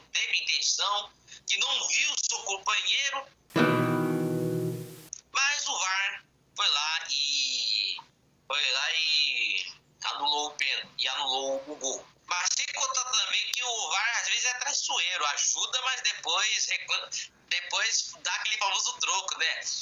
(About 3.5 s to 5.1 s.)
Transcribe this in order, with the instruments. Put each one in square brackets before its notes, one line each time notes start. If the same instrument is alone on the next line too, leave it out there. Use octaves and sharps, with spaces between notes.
[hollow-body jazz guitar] B2 D#3 E3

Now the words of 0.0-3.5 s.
teve intenção, que não viu seu companheiro,